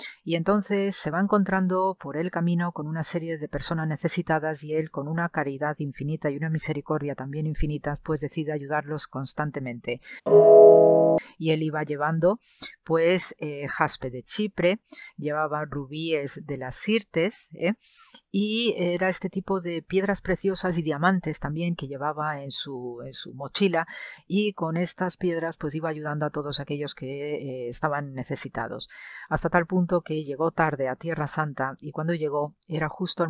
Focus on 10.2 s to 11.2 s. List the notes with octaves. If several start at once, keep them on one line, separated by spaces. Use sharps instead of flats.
C#3 E3 G#3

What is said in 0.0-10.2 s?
y entonces se va encontrando por el camino con una serie de personas necesitadas y él con una caridad infinita y una misericordia también infinitas pues decide ayudarlos constantemente